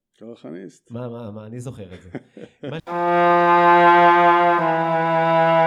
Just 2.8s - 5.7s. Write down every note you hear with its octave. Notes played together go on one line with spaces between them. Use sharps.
F3
E3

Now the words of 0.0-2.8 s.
קרחניסט. מה, מה, מה, אני זוכר את זה. מה